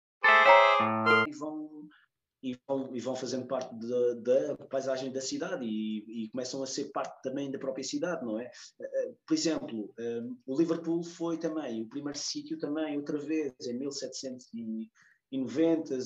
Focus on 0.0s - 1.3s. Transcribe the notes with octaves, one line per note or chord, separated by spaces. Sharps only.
G#4 A4 C5 E5 D6
C#5 E5 G5 A#5
A2
A4 A#4 C6 F6